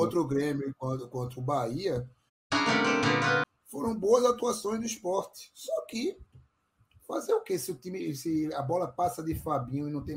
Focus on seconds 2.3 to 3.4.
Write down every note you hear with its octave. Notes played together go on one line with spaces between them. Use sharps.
F#3 C#4 D4 E4 F#4 G#4
C3 G3 A3 A#3
C4 C#5
A#2 D3 G3 A#3 B3
F4 F#4 B4